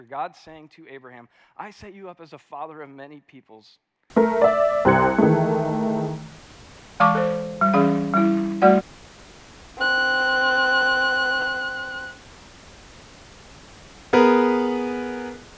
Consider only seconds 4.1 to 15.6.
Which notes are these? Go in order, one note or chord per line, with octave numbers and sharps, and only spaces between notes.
A3 A#4
D5 E5
C2 G4 C5 F#6 G#6 C#7
D#3 E3 G#3 A3
E3 G#3 F5 A5 C#6 D6
A4 C5
G3
E3 C#4 G#4 F5
G3 E4
G3 A3 F#4 D5 F#5
C4 F#6
B3 G#4 A#4 B4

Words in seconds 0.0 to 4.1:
God saying to Abraham, I set you up as a father of many peoples.